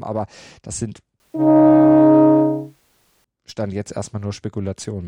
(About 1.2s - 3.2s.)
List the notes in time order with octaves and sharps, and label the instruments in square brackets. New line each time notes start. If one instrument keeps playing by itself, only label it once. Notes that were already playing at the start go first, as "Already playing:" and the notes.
[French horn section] C#3 D#4